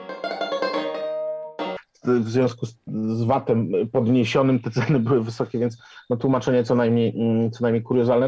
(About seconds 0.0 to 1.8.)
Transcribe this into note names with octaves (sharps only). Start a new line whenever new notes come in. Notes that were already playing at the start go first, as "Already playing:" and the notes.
Already playing: F#3 A#3 C#4
C5
F5
F#5
F5
C#5
C5
D#3 A#3 D#4 C#5
D#5
D#3 F#3 A#3 D#4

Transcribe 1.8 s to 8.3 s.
w związku z, VAT-em podniesionym te ceny były wysokie, więc no, tłumaczenie co najmniej, mm, co najmniej kuriozalne.